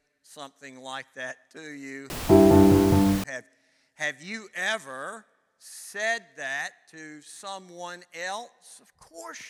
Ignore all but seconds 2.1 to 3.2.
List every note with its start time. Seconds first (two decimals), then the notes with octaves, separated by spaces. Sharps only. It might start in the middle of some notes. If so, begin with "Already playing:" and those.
2.29 G2 E4 G4
2.51 G2
2.71 G2
2.92 G2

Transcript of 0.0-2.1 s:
something like that to you?